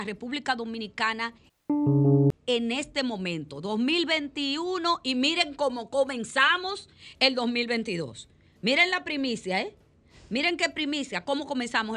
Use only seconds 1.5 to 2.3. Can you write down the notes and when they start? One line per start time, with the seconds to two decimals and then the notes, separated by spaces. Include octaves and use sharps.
1.70 D4
1.86 C#3
2.04 C#3